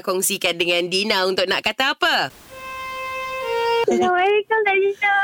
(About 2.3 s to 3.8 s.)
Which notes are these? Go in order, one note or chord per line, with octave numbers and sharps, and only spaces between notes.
C5
A#4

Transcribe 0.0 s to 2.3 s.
Kongsikan dengan Dina untuk nak kata apa?